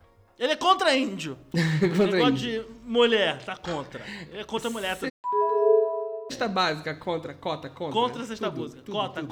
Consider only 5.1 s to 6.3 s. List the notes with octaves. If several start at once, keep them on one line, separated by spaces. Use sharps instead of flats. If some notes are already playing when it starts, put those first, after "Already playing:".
B5
G#4
E5
A4
E5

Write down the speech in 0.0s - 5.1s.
Ele é contra índio. Contra índio. de mulher, tá contra. Ele é contra mulher também.